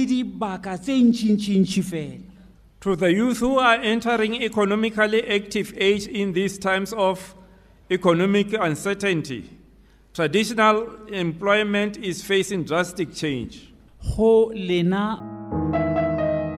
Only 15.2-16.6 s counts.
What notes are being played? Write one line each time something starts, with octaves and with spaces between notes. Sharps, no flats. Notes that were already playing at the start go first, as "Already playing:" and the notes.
Already playing: A2 G#3
E2 D#3 G#3
E5
E5
D#5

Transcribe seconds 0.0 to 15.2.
dibaka tse ntšintšintši fela To the youth who are entering economically active age in these times of economic uncertainty, Traditional employment is facing drastic change. go lena